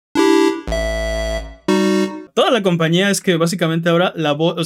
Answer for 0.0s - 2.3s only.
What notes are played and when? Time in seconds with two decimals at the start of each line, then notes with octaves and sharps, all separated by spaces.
0.15 D4 E4 G4
0.67 A1 E5
1.68 G3 D#4 F#4